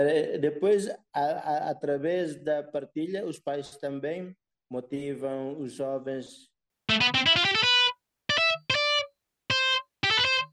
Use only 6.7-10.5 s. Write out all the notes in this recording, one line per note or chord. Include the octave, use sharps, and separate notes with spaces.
A3
B3
C4
E4
F4
G4
A4
B4
D5
E5
C5
D5
C5
G4
A4
B4
C5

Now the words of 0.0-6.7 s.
Depois, a, a, através da partilha, os pais também motivam os jovens